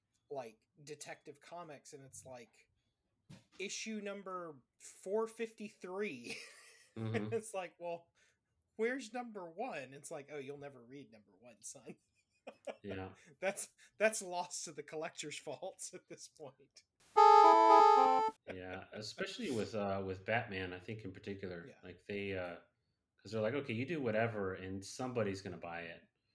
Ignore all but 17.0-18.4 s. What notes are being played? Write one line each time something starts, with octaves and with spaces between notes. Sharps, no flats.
G#4 A4
E4
G#4
C4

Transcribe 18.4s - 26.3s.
yeah especially with uh with batman i think in particular yeah. like they uh because they're like okay you do whatever and somebody's gonna buy it